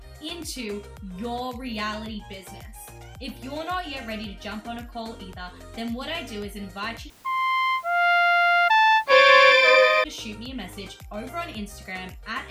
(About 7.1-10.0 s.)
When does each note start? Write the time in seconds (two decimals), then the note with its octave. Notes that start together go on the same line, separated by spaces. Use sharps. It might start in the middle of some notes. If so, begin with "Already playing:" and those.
7.26 C6
7.86 F5
8.70 A5
9.10 C5 C#5 A6 D7
9.65 D#5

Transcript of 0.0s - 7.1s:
into your reality business. If you're not yet ready to jump on a call either, then what I do is invite you